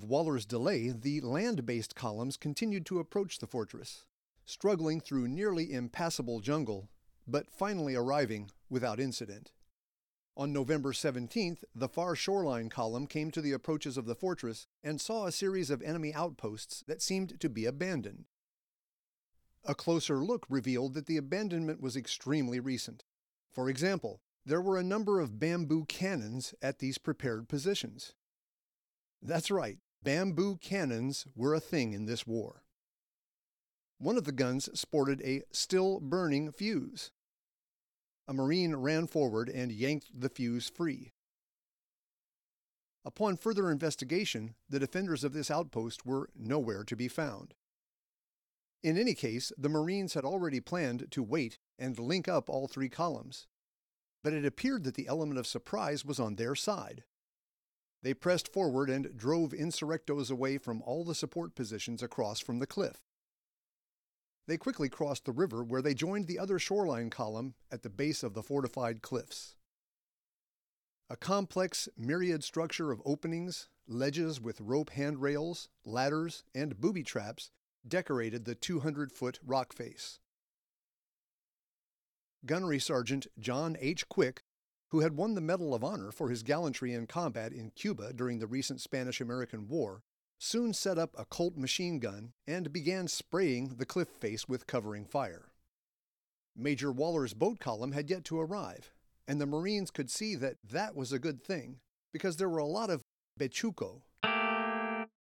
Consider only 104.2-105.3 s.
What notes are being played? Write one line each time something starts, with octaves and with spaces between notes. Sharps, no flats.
A3 A#3 G4